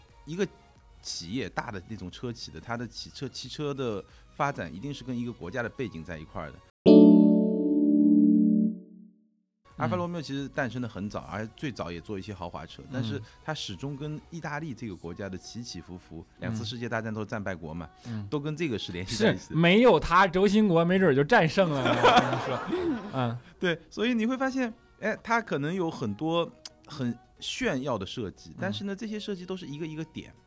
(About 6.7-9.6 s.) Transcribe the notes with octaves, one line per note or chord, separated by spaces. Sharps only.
F#3 A3 D4 D#4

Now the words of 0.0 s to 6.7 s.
一个企业大的那种车企的，它的汽车汽车的发展一定是跟一个国家的背景在一块儿的。